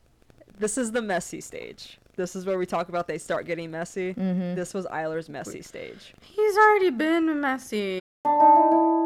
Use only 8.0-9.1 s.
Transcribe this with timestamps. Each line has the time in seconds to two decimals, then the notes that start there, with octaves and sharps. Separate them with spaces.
8.25 D4
8.40 D#4
8.56 E4
8.71 E4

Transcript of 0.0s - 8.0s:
This is the messy stage. This is where we talk about they start getting messy. Mm-hmm. This was Eyler's messy stage. He's already been messy.